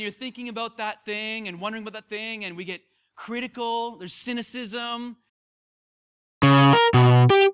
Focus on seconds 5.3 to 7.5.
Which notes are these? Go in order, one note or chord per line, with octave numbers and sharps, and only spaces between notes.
C#3
A#4
B2
G4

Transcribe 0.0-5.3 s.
you're thinking about that thing and wondering about that thing, and we get critical, there's cynicism,